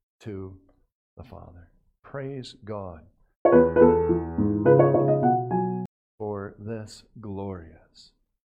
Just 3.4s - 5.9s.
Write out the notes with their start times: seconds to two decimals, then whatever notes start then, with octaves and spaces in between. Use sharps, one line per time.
3.45 C#5
3.52 E2 B4
3.76 B4
3.80 E2 A4
4.09 E3
4.38 G#2
4.65 C#3 B4
4.79 C#5
4.94 C#3 C#5
5.08 D#5
5.22 B2 F#5
5.51 F#3 G#5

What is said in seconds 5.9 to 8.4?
for this glorious